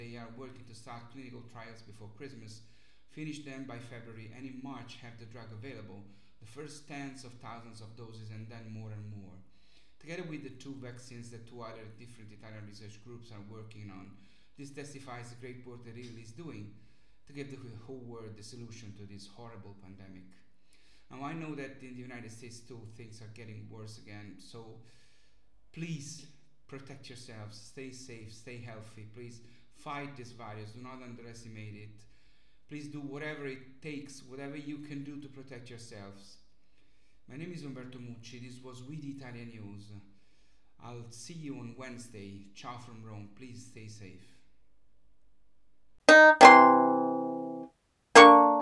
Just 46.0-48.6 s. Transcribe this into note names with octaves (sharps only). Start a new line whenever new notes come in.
D#4
C3 E3 C6
A#3 D4 A4 C#6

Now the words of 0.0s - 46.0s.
they are working to start clinical trials before Christmas, finish them by February, and in March have the drug available, the first tens of thousands of doses, and then more and more. Together with the two vaccines that two other different Italian research groups are working on, this testifies the great work that Italy is doing to give the whole world the solution to this horrible pandemic. Now, I know that in the United States too, things are getting worse again, so please protect yourselves, stay safe, stay healthy. Please fight this virus, do not underestimate it. Please do whatever it takes, whatever you can do to protect yourselves. My name is Umberto Mucci. This was We the Italian News. I'll see you on Wednesday. Ciao from Rome. Please stay safe.